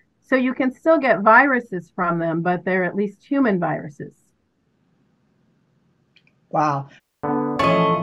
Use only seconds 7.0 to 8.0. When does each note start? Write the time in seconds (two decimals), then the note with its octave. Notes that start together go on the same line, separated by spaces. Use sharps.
7.23 D3 B3
7.59 A#2 E3 F3 A3 C#4 C#5 D#5